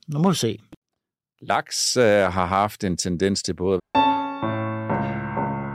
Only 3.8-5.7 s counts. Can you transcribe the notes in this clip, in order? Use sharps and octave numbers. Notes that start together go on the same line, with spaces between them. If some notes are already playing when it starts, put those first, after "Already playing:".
C#4 A5
A2
C#2
C#2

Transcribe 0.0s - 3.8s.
nu må vi se. Laks øh, har haft en tendens til både at